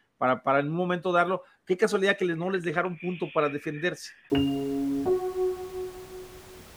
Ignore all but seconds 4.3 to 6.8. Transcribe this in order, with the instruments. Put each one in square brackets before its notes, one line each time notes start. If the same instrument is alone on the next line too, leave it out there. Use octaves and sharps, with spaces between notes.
[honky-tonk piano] C#3 F7
F#4